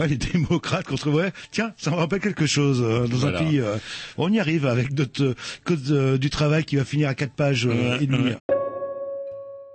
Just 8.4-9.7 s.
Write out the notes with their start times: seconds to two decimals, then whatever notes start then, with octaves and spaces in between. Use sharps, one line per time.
8.49 C#5